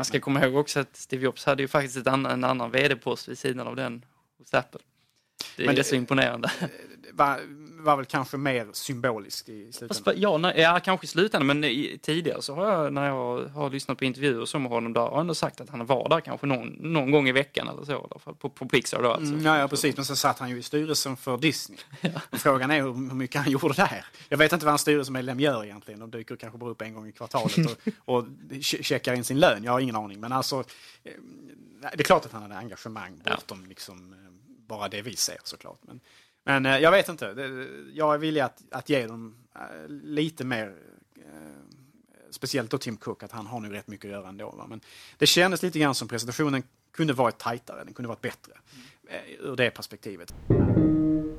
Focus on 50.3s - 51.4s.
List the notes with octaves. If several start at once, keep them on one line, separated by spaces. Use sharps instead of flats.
A#2
E2
A#2
D#3